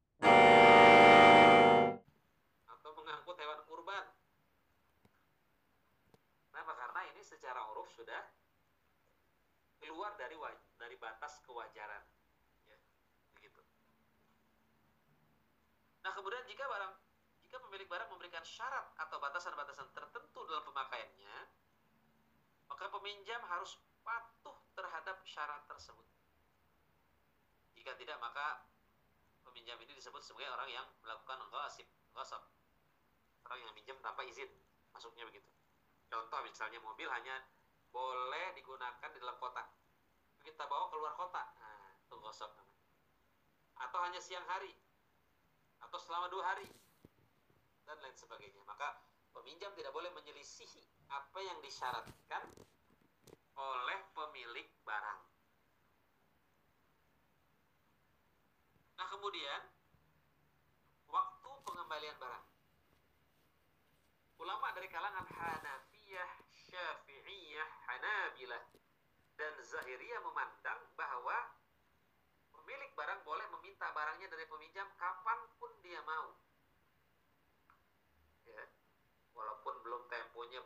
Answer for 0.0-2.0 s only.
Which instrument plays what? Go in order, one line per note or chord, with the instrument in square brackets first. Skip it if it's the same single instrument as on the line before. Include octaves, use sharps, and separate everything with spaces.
[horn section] G#2 B2 D#3 G3 A#3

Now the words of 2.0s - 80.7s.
atau mengangkut hewan kurban. Kenapa? Karena ini secara uruf sudah keluar dari dari batas kewajaran. Ya, begitu. Nah, kemudian jika barang jika pemilik barang memberikan syarat atau batasan-batasan tertentu dalam pemakaiannya, maka peminjam harus patuh terhadap syarat tersebut. Jika tidak, maka peminjam ini disebut sebagai orang yang melakukan ghasib, ghasab. Orang yang minjam tanpa izin, masuknya begitu. Contoh misalnya mobil hanya boleh digunakan di dalam kota. Kita bawa keluar kota, nah, itu gosok namanya. Atau hanya siang hari, atau selama dua hari, dan lain sebagainya. Maka peminjam tidak boleh menyelisihi apa yang disyaratkan oleh pemilik barang. Nah kemudian waktu pengembalian barang. Ulama dari kalangan Hanafiyah, Syafi'iyah, Hanabilah dan Zahiriyah memandang bahwa pemilik barang boleh meminta barangnya dari peminjam kapan pun dia mau. Ya. Walaupun belum temponya